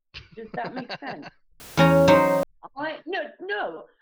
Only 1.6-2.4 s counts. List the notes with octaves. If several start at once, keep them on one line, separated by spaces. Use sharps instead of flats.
E2 C#4 A#5
F#3 D#4 C5